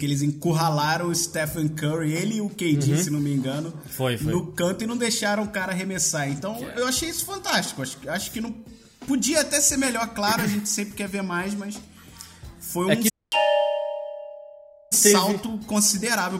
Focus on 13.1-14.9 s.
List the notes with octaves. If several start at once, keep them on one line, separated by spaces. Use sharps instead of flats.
D5 D#5 G#5 A#5 F7 G7